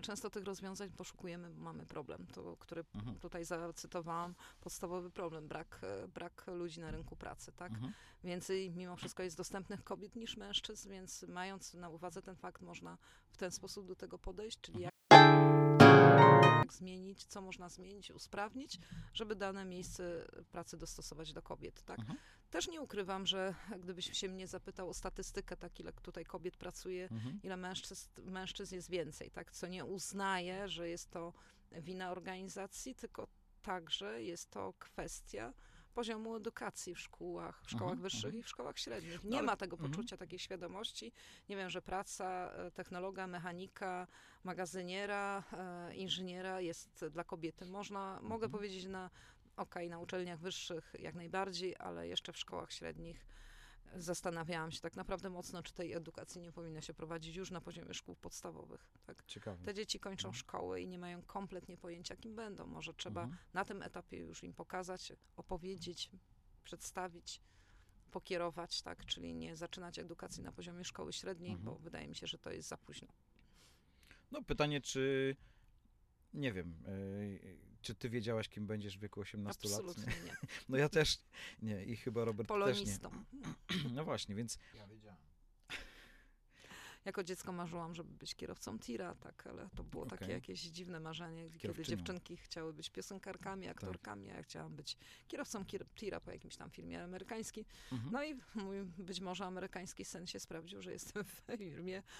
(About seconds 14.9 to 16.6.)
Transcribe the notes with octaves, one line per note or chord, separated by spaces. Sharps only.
D3 E4 G#4 A4 G5
A#2 C#3 F3 G3 F#4 G#4
A#5 C6
D#5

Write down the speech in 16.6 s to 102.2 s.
jak zmienić, co można zmienić, usprawnić, żeby dane miejsce pracy dostosować do kobiet, tak? Mhm. Też nie ukrywam, że gdybyś się mnie zapytał o statystykę, tak ile tutaj kobiet pracuje, Mhm. ile mężczyzn, mężczyzn jest więcej, tak? Co nie uznaje, że jest to wina organizacji, tylko także jest to kwestia poziomu edukacji w szkołach, w szkołach Mhm, wyższych mhm. i w szkołach średnich. No Nie ale- ma tego mhm. poczucia, takiej świadomości. Nie wiem, że praca e, technologa, mechanika, magazyniera, e, inżyniera jest dla kobiety. Można, mogę powiedzieć na, okej, na uczelniach wyższych jak najbardziej, ale jeszcze w szkołach średnich zastanawiałam się tak naprawdę mocno, czy tej edukacji nie powinno się prowadzić już na poziomie szkół podstawowych. Tak? Ciekawe. Te dzieci kończą Mhm. szkoły i nie mają kompletnie pojęcia, kim będą. Może trzeba Mhm. na tym etapie już im pokazać, opowiedzieć, przedstawić, pokierować, tak? Czyli nie zaczynać edukacji na poziomie szkoły średniej, Mhm. bo wydaje mi się, że to jest za późno. No pytanie, czy nie wiem, y, czy ty wiedziałaś, kim będziesz w wieku 18 lat? Absolutnie nie. No ja też nie i chyba Robert też Polonistą. nie. No właśnie, więc Ja wiedziałem. Jako dziecko marzyłam, żeby być kierowcą tira, tak, ale to było takie Okej. jakieś dziwne marzenie, kiedy. Tak. dziewczynki chciały być piosenkarkami, aktorkami, a ja chciałam być kierowcą kier- tira po jakimś tam filmie amerykańskim. mhm. No i mój być może amerykański sen się sprawdził, że jestem w firmie